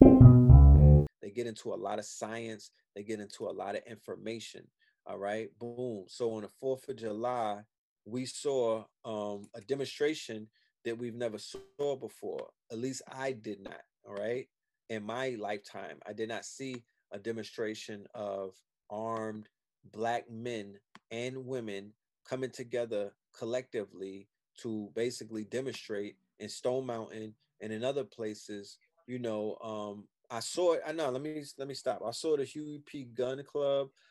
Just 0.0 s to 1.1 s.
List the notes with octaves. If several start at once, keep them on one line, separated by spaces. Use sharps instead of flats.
C4
B2
C#2
D2